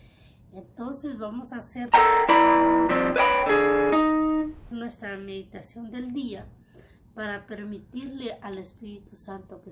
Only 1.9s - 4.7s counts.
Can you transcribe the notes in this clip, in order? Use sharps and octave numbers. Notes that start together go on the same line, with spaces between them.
A4 A#4 C5 F#5 G5 A#5
B1 E4 B4 D5 A#5 B5
C3 F3 G3 C4
B4 C#5 D#5 G5 B5
D3 G#4
D#4